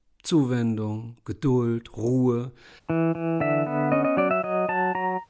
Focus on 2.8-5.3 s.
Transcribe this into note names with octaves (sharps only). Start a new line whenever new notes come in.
E3
E3
D3 E5
B3
C#4 D#5
D#5
F#3 D5
E5
F#3 D#5
F#3 A5
F#3 A#5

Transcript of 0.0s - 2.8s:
Zuwendung, Geduld, Ruhe,